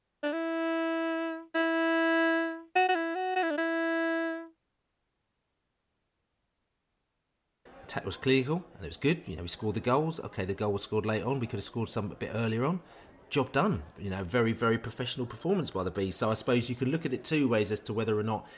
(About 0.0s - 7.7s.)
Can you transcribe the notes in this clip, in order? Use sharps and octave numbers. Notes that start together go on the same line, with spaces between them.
D4
E4
E4
F#4
F#4
E4
F#4
F#4
E4
D4
E4